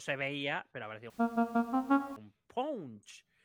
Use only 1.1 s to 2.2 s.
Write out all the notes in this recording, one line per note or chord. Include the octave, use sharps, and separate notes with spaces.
A#3
A#3
A#3
C4
C#4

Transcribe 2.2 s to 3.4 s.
un punch,